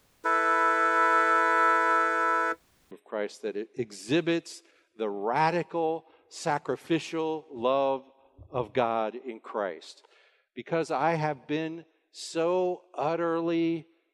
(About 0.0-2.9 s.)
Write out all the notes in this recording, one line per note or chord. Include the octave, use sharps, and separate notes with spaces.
E4 A4 B4